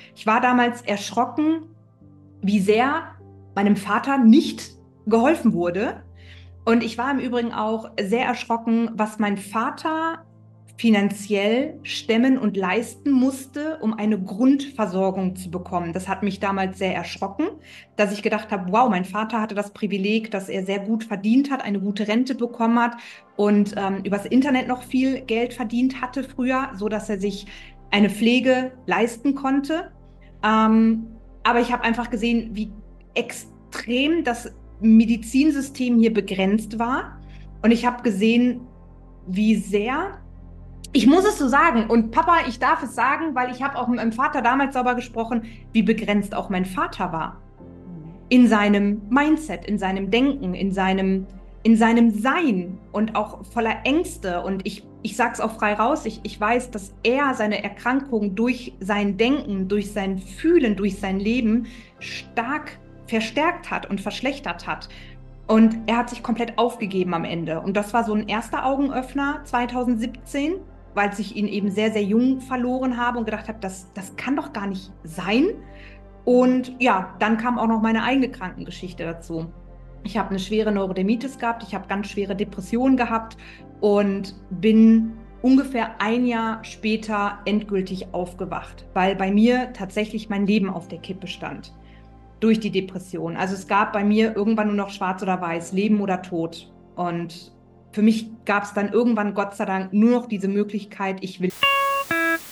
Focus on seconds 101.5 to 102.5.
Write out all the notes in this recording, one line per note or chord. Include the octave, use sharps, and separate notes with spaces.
C#5
E4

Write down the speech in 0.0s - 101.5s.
Ich war damals erschrocken, wie sehr meinem Vater nicht geholfen wurde. Und ich war im Übrigen auch sehr erschrocken, was mein Vater finanziell stemmen und leisten musste, um eine Grundversorgung zu bekommen. Das hat mich damals sehr erschrocken, dass ich gedacht habe, wow, mein Vater hatte das Privileg, dass er sehr gut verdient hat, eine gute Rente bekommen hat und ähm, übers Internet noch viel Geld verdient hatte früher, so dass er sich eine Pflege leisten konnte. Ähm, aber ich habe einfach gesehen, wie extrem das Medizinsystem hier begrenzt war. Und ich habe gesehen, wie sehr ich muss es so sagen. Und Papa, ich darf es sagen, weil ich habe auch mit meinem Vater damals sauber gesprochen, wie begrenzt auch mein Vater war. In seinem Mindset, in seinem Denken, in seinem, in seinem Sein und auch voller Ängste. Und ich, ich sage es auch frei raus, ich, ich weiß, dass er seine Erkrankung durch sein Denken, durch sein Fühlen, durch sein Leben stark verstärkt hat und verschlechtert hat. Und er hat sich komplett aufgegeben am Ende. Und das war so ein erster Augenöffner 2017 weil ich ihn eben sehr, sehr jung verloren habe und gedacht habe, das, das kann doch gar nicht sein. Und ja, dann kam auch noch meine eigene Krankengeschichte dazu. Ich habe eine schwere Neurodermitis gehabt, ich habe ganz schwere Depressionen gehabt und bin ungefähr ein Jahr später endgültig aufgewacht, weil bei mir tatsächlich mein Leben auf der Kippe stand durch die Depression. Also es gab bei mir irgendwann nur noch schwarz oder weiß, Leben oder Tod. Und für mich gab es dann irgendwann, Gott sei Dank, nur noch diese Möglichkeit, ich will